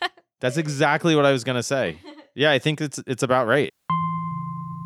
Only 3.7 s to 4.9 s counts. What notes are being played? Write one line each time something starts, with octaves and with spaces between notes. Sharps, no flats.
E3 C6
C#3